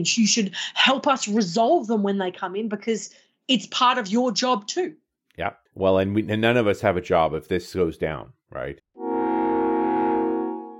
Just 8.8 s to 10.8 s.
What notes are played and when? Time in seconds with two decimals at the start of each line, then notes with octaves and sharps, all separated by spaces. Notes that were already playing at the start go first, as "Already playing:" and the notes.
8.98 A#3 C4 E4 F#4 A#4 G#5